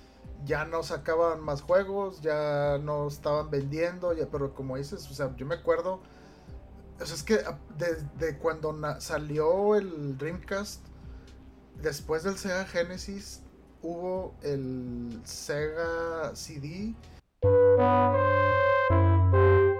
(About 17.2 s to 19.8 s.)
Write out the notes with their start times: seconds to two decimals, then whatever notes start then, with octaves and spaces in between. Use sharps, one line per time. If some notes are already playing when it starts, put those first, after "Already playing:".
17.44 G2 B4
17.78 B3 C#5
18.14 C5
18.90 F#2 E4
19.33 G4 C5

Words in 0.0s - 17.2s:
ya no sacaban más juegos, ya no estaban vendiendo, ya, pero como dices, o sea, yo me acuerdo, o sea, es que desde cuando na- salió el Dreamcast, después del Sega Genesis, hubo el Sega CD,